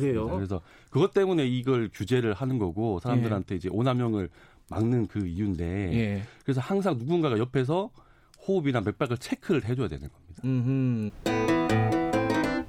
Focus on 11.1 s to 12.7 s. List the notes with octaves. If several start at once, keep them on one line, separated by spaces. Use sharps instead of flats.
A2 B3
E3
A2
E3
A2 C4
E3 D#4
D4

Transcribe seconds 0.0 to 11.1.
그래요? 그래서 그것 때문에 이걸 규제를 하는 거고 사람들한테 예. 이제 오남용을 막는 그 이유인데 예. 그래서 항상 누군가가 옆에서 호흡이나 맥박을 체크를 해줘야 되는 겁니다. 음흠.